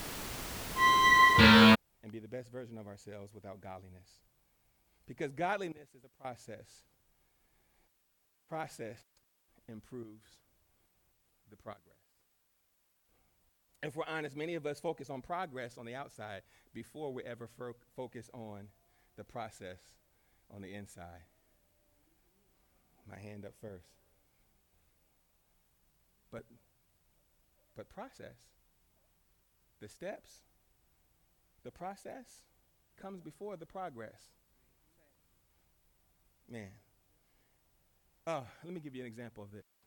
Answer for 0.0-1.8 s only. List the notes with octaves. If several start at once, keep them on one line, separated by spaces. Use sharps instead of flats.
C6 B6
A2 A#4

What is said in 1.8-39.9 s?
and be the best version of ourselves without godliness. Because godliness is a process. Process improves the progress. if we're honest, many of us focus on progress on the outside before we ever fo- focus on the process on the inside. My hand up first. But but process. The steps, the process comes before the progress. Man. Oh, let me give you an example of this